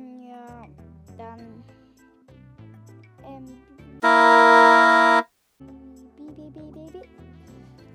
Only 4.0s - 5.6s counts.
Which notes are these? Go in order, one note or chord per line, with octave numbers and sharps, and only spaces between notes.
A#3 E4 A#4